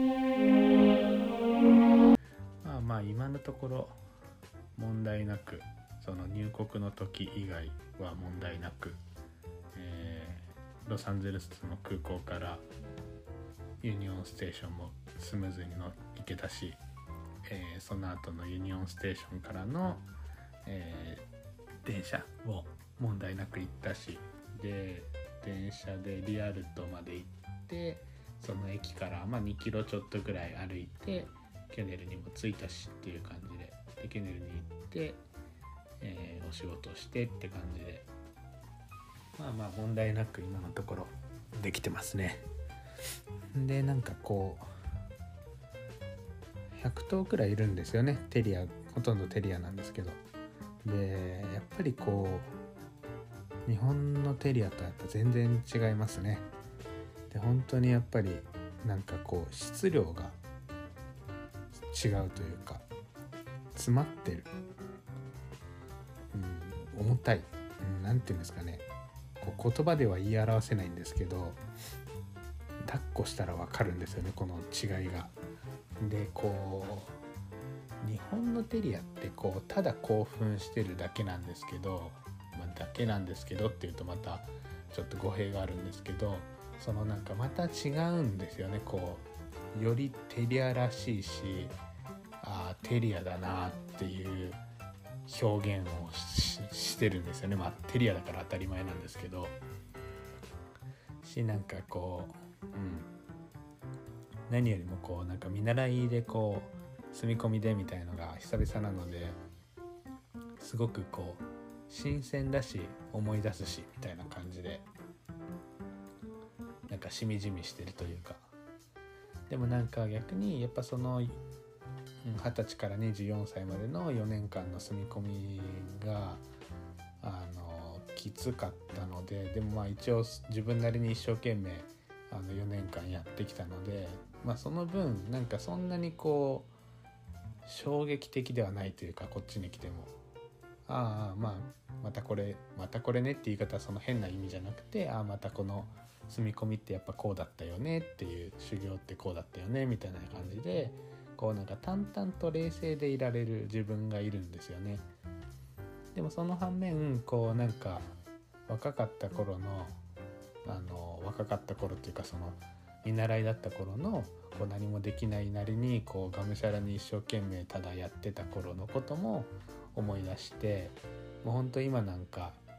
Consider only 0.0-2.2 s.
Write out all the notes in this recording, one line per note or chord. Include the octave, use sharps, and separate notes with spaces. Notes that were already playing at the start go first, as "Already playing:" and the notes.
Already playing: C4
G#3
A#3
A#3
C#4
A#3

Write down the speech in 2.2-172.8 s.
まあまあ今のところ問題なくその入国の時以外は問題なく、えー、ロサンゼルスの空港からユニオンステーションもスムーズにの行けたしえー、その後のユニオンステーションからの、えー、電車も問題なく行ったしで電車でリアルトまで行って その駅から、まあ、2キロちょっとぐらい歩いて ケネルにも着いたしっていう感じででケネルに行って、えー、お仕事してって感じでまあまあ問題なく今のところできてますね。でなんかこう 100頭くらいいるんですよね。テリアほとんどテリアなんですけど。でやっぱりこう日本のテリアとやっぱ全然違いますね。で本当にやっぱりなんかこう質量が違うというか詰まってる、うん、重たい。何、うん、て言うんですかね。こう言葉では言い表せないんですけど抱っこしたら分かるんですよねこの違いが。でこう日本のテリアってこうただ興奮してるだけなんですけど、まあ、だけなんですけどっていうとまたちょっと語弊があるんですけどそのなんかまた違うんですよね。こうよりテリアらしいしあテリアだなっていう表現をしてるんですよね。まあテリアだから当たり前なんですけど。しなんかこううん。何よりもこうなんか見習いでこう住み込みでみたいのが久々なのですごくこう新鮮だし思い出すしみたいな感じでなんかしみじみしてるというか。でもなんか逆にやっぱその二 十歳から24歳までの4年間の住み込み があのきつかったのででもまあ一応自分なりに一生懸命 あの4年間やってきたので まあその分なんかそんなにこう衝撃的ではないというかこっちに来てもああまあまたこれまたこれねって言い方はその変な意味じゃなくてああまたこの住み込みってやっぱこうだったよねっていう修行ってこうだったよねみたいな感じでこうなんか淡々と冷静でいられる自分がいるんですよね。でもその反面こうなんか若かった頃のあの若かった頃っていうかその見習いだった頃のこう何もできないなりにこうがむしゃらに一生懸命ただやってた頃のことも思い出してもうほんと今なんか、